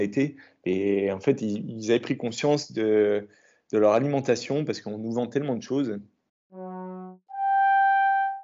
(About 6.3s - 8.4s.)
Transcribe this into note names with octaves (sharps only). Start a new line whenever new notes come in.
F#3
G5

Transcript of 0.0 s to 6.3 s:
été. Et en fait, ils, avaient pris conscience de, de, leur alimentation parce qu'on nous vend tellement de choses